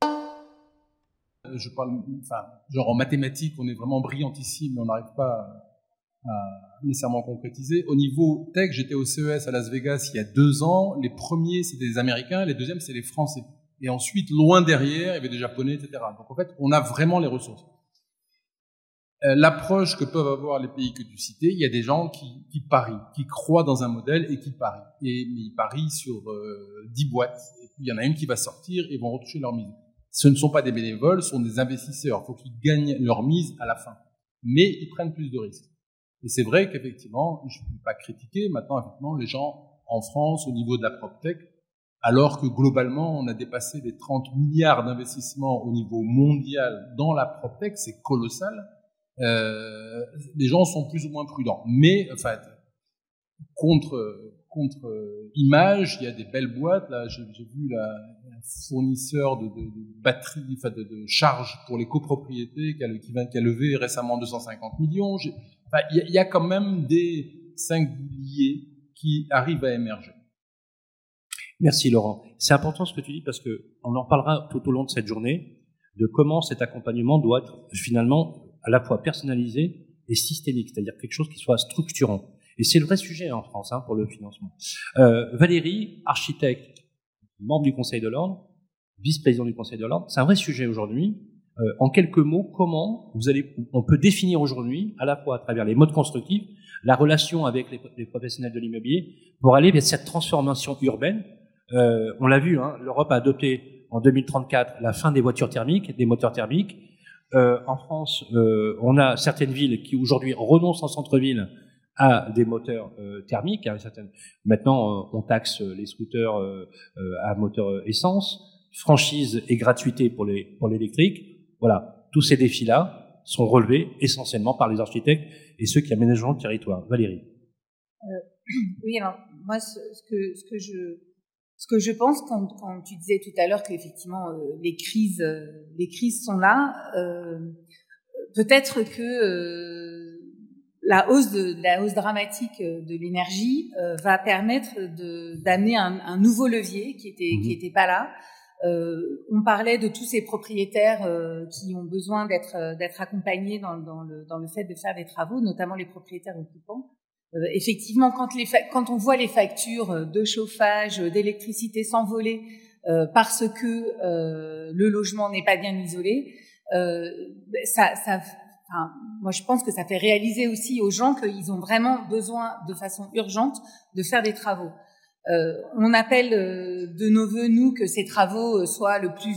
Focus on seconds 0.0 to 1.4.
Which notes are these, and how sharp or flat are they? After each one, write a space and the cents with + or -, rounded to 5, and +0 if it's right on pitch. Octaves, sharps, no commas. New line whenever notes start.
D4 +25